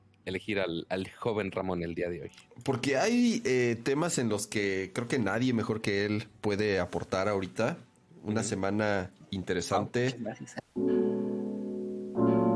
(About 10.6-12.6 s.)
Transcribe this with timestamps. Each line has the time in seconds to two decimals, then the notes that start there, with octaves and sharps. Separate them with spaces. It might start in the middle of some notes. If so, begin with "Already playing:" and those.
10.76 B2 G#3 C#4 F#4 A4
12.15 A#2 F#3 A3 C#4 F4